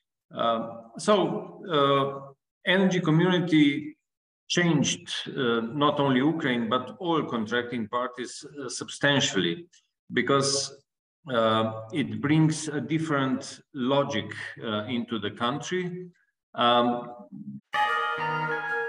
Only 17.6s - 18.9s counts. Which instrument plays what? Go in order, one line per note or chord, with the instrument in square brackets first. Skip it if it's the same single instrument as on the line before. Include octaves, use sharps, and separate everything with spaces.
[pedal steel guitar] D5 D#5 [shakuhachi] G#5
[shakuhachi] A#4
[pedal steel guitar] D#3 B3 A#5
G#5
[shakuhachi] A#4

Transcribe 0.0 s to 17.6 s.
Uh, so, uh, energy community changed uh, not only Ukraine but all contracting parties uh, substantially because uh, it brings a different logic uh, into the country. Um,